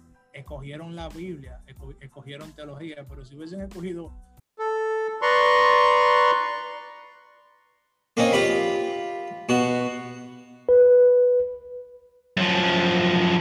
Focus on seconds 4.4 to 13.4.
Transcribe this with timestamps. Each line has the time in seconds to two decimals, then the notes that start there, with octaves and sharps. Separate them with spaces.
4.59 A4
5.22 B4 D5 A#5 C6 C#6
8.17 A#3 C4 C#4 D#4
8.33 F4 G4 B5
9.49 B2 F#4
10.69 B4
12.37 F#2 F3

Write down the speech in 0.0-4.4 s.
escogieron la Biblia, escogieron teología, pero si hubiesen escogido